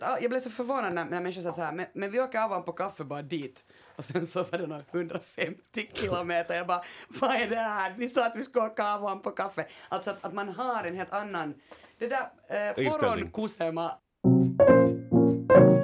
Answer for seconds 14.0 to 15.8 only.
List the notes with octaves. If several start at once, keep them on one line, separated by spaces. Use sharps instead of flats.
C3 F#3 C4
C#5
A#2 F3 A#3 C#4 C5
A#2 F3 A#3 C#4
C5
C3 D#3 F#3 A#3 C#5